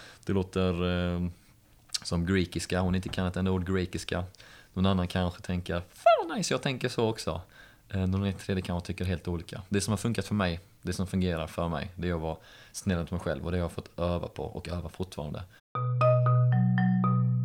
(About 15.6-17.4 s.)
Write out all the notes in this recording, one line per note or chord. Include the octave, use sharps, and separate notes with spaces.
B2
B2 D#5
B2
F#3
F#3
B2